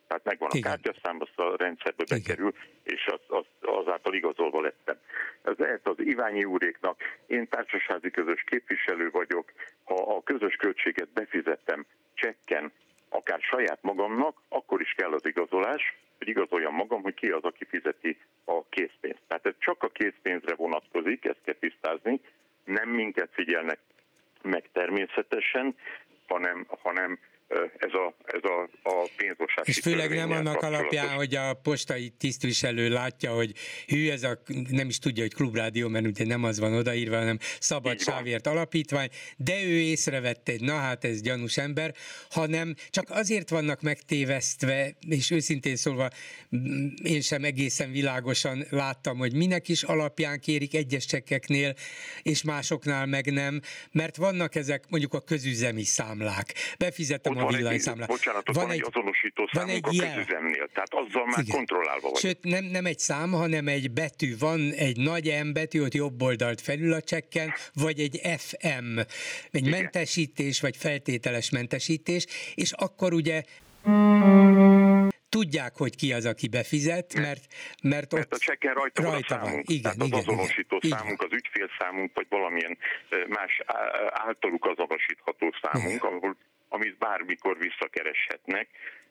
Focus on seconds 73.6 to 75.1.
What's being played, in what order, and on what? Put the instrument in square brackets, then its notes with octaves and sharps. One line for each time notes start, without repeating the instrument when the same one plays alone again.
[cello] G#3
G3
G3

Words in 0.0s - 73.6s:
Tehát megvan Igen. a kártyaszám, azt a rendszerbe Igen. bekerül, és az, az, azáltal igazolva lettem. Ez lehet az Iványi úréknak, én társasági közös képviselő vagyok, ha a közös költséget befizettem csekken, akár saját magamnak, akkor is kell az igazolás, hogy igazoljam magam, hogy ki az, aki fizeti a készpénzt. Tehát ez csak a készpénzre vonatkozik, ezt kell nem minket figyelnek meg természetesen, hanem, hanem ez a, ez a, a pénzmosás. És főleg nem annak alapján, hogy a postai tisztviselő látja, hogy hű, ez a, nem is tudja, hogy klubrádió, mert ugye nem az van odaírva, hanem Szabad Sávért Alapítvány, de ő észrevette, hogy na hát ez gyanús ember, hanem csak azért vannak megtévesztve, és őszintén szólva én sem egészen világosan láttam, hogy minek is alapján kérik egyes csekkeknél, és másoknál meg nem, mert vannak ezek mondjuk a közüzemi számlák. Befizetem a villanyszámlát. Bocsánat, van, van egy azonosító van egy a jel. közüzemnél, tehát azzal már Igen. kontrollálva vagy. Sőt, nem, nem egy szám, hanem egy betű. Van egy nagy M betű, ott jobb oldalt felül a csekken, vagy egy FM, egy Igen. mentesítés, vagy feltételes mentesítés, és akkor ugye